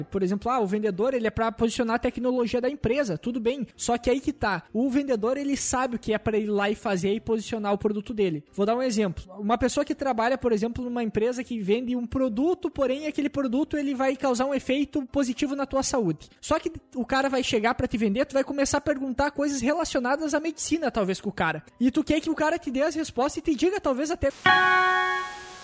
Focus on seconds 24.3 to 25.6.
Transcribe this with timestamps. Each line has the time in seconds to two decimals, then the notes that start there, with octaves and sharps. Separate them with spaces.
24.46 F#4 G#5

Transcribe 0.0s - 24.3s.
Por exemplo, ah, o vendedor ele é para posicionar a tecnologia da empresa, tudo bem. Só que aí que tá. O vendedor ele sabe o que é para ir lá e fazer e posicionar o produto dele. Vou dar um exemplo. Uma pessoa que trabalha, por exemplo, numa empresa que vende um produto, porém aquele produto ele vai causar um efeito positivo na tua saúde. Só que o cara vai chegar para te vender, tu vai começar a perguntar coisas relacionadas à medicina, talvez com o cara. E tu quer que o cara te dê as respostas e te diga talvez até